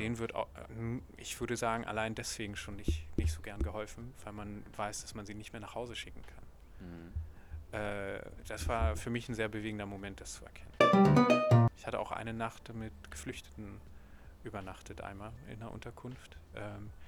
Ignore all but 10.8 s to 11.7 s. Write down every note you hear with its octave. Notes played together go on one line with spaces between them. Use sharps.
D5
G3
D2
B3
D#5
A#2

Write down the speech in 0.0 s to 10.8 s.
denen wird auch, äh, ich würde sagen, allein deswegen schon nicht, nicht so gern geholfen, weil man weiß, dass man sie nicht mehr nach Hause schicken kann. Mhm. Äh, das war für mich ein sehr bewegender Moment, das zu erkennen.